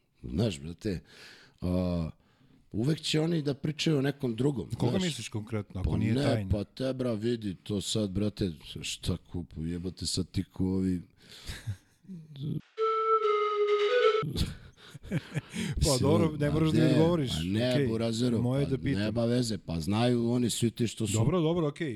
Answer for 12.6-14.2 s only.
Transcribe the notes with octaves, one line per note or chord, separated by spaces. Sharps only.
A4
G#4
G#4
G#4
B4
A4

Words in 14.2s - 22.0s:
Pa dobro, ne Ma moraš da mi odgovoriš. Pa ne, okej. burazeru, Moje pa da pitam. nema veze, pa znaju oni svi ti što su Dobro, dobro, okej.